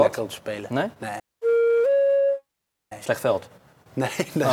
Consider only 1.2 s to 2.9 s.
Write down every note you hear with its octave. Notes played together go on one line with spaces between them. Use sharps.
A#4
C#5